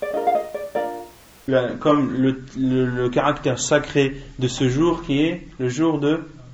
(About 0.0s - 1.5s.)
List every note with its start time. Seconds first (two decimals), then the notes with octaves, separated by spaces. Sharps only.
0.02 D5
0.13 D4 F4 A#4 D#5
0.27 F5
0.35 D#5
0.54 D5
0.75 D4 F4 A#4 D5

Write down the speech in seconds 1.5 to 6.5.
comme le, caractère sacré de ce jour qui est le jour de,